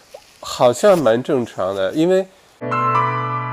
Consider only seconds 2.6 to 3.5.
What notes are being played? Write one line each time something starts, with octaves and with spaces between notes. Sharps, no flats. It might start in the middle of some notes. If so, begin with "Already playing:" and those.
Already playing: B2 A3 D4
C6 E6
B5 D6